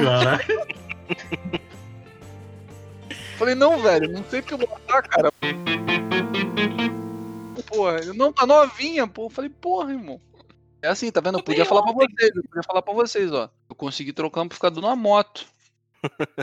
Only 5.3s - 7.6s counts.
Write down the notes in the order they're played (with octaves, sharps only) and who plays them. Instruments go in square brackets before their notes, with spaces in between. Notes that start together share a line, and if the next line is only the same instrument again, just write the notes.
[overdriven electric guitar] D3 [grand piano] F3
[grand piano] A2 [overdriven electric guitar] E3
[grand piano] A2 [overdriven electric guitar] F3
[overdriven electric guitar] F#3 [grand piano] A#3
[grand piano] F3 [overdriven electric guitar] G3
[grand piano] A2 [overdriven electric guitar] G#3
[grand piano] A2 [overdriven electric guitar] A#3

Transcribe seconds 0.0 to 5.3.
Caraca. Falei, não, velho, não sei o que eu vou botar, cara.